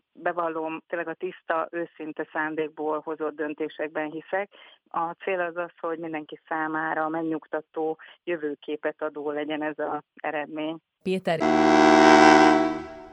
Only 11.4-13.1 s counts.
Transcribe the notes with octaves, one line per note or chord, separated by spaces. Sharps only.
D#2 E4 F#4